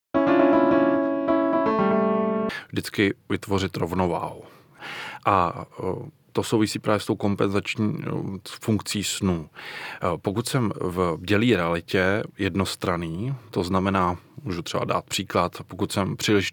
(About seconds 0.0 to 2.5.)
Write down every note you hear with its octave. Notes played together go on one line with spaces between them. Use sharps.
C#4 E4
D4 F4
C#4 E4
C#4 E4
C#4 E4
C#4 E4
C#4 E4
A3
G3
A3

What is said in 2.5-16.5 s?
vždycky vytvořit rovnováhu. A eh, to souvisí právě s tou kompenzační no, funkcí snu. Pokud jsem v dělí realitě jednostraný, to znamená, můžu třeba dát příklad, pokud jsem příliš